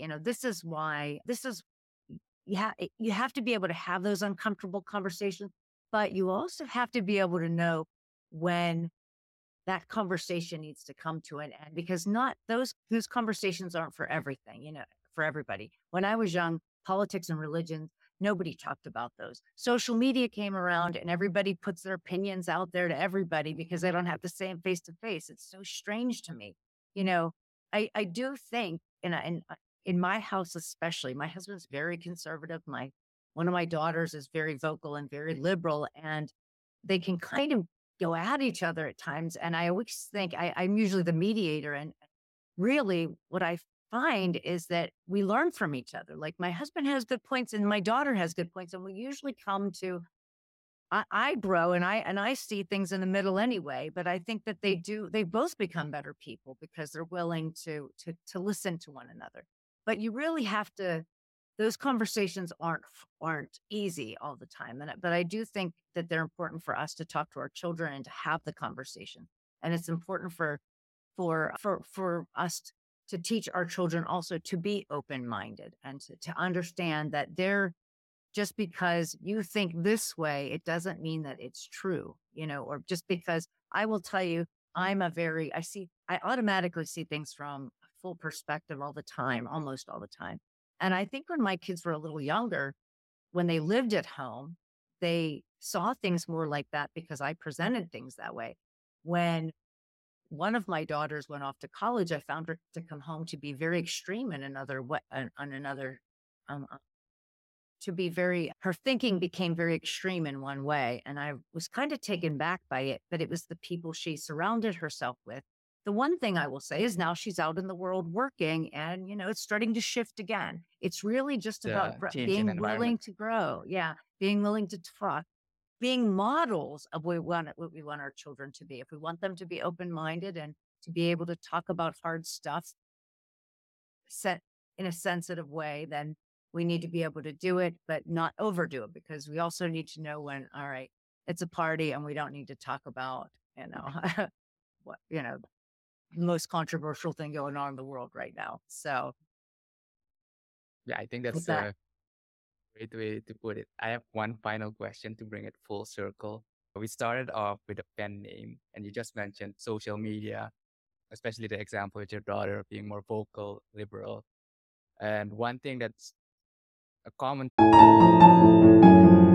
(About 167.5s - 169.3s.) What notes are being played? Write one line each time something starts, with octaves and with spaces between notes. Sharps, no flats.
A2 G#5
A#5
A2 A5
F3 A#5
F3 A5
A2
A2
F#2 G#5
F3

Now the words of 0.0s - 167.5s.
you know, this is why, this is, you, ha- you have to be able to have those uncomfortable conversations, but you also have to be able to know when that conversation needs to come to an end because not those those conversations aren't for everything, you know, for everybody. When I was young, politics and religion, nobody talked about those. Social media came around and everybody puts their opinions out there to everybody because they don't have say them face to face. It's so strange to me. You know, I, I do think in, in, in my house, especially, my husband's very conservative. My, one of my daughters is very vocal and very liberal and they can kind of go at each other at times. And I always think I, I'm usually the mediator. And really, what I find is that we learn from each other. Like my husband has good points and my daughter has good points. And we usually come to, I, I grow and I, and I see things in the middle anyway, but I think that they mm. do, they both become better people because they're willing to, to, to listen to one another. But you really have to those conversations aren't aren't easy all the time and but i do think that they're important for us to talk to our children and to have the conversation and it's important for for for for us to teach our children also to be open minded and to, to understand that they're just because you think this way it doesn't mean that it's true you know or just because i will tell you i'm a very i see i automatically see things from a full perspective all the time almost all the time and I think when my kids were a little younger, when they lived at home, they saw things more like that because I presented things that way. When one of my daughters went off to college, I found her to come home to be very extreme in another way, on, another, um, uh, to be very, her thinking became very extreme in one way. And I was kind of taken back by it, but it was the people she surrounded herself with. The one thing I will say is now she's out in the world working and, you know, it's starting to shift again. It's really just about being willing to grow. Yeah. Being willing to talk, being models of what we want what we want our children to be. If we want them to be open minded and to be able to talk about hard stuff set in a sensitive way, then we need to be able to do it, but not overdo it because we also need to know when, all right, it's a party and we don't need to talk about, you know, what, you know, most controversial thing going on in the world right now. So yeah, I think that's that, great way to put it. I have one final question to bring it full circle. We started off with a pen name, and you just mentioned social media, especially the example with your daughter being more vocal, liberal. And one thing that's a common